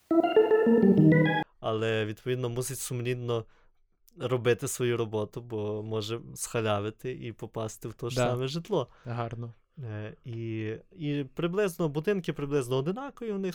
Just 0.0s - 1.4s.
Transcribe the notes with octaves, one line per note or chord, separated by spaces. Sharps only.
E4
F5
A4
A4
A#3
G3
D#3
B4
G#5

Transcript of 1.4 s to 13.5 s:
але відповідно мусить сумлінно робити свою роботу, бо може схалявити і попасти в те ж да. саме житло. Гарно. Е, І і приблизно будинки приблизно одинакові, у них